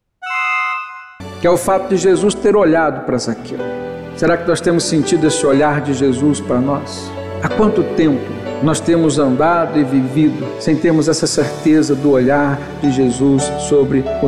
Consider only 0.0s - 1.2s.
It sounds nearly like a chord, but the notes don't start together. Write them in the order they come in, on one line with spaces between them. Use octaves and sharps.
F#5 E6 C6 D#6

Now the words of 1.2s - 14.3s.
que é o fato de Jesus ter olhado para Zaqueu. Será que nós temos sentido esse olhar de Jesus para nós? Há quanto tempo nós temos andado e vivido sem termos essa certeza do olhar de Jesus sobre o